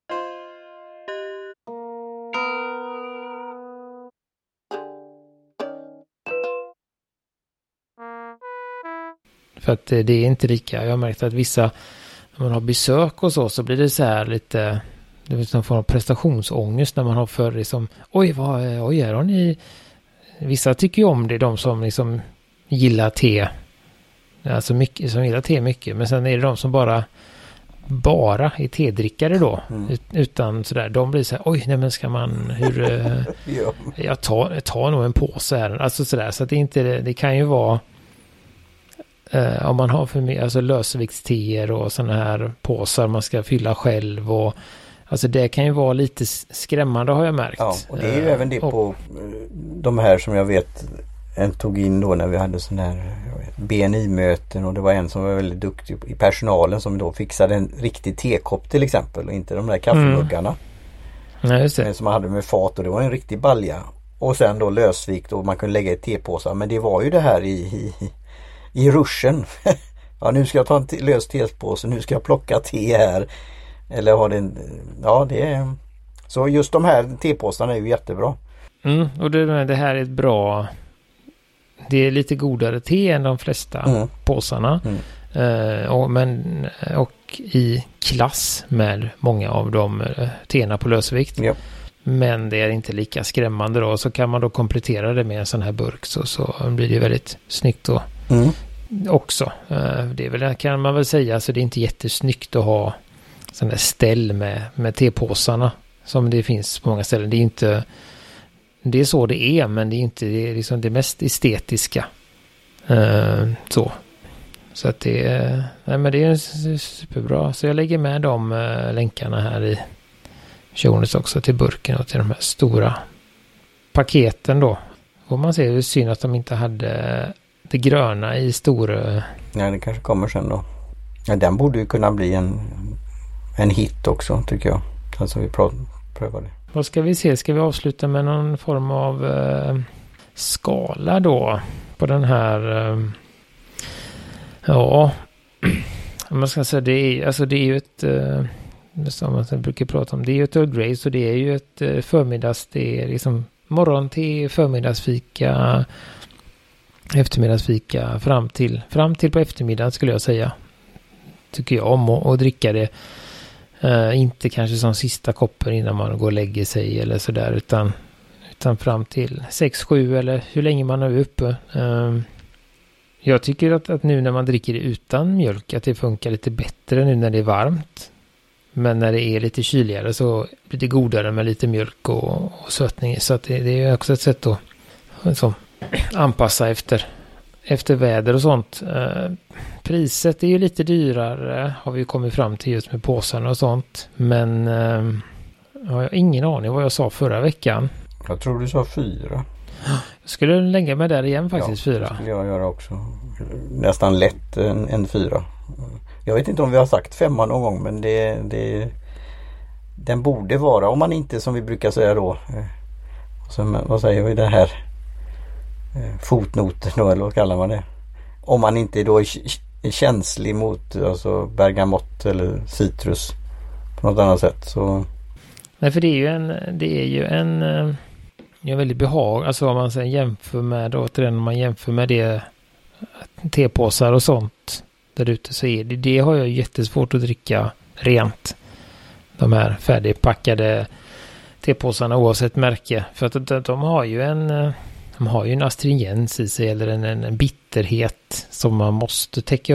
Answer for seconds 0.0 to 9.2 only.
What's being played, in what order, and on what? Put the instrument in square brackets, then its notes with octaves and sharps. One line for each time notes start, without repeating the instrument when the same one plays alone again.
[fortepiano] F4 C5 [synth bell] D#5
[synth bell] G4 D#5 F#6
[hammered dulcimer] A#3
[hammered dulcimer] B3 [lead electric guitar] A#4
[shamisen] D3 G4 G#4
D#3 C#4 D5
[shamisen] F3 D#4 [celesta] B4 E7
[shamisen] F4
[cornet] A#3
B4
E4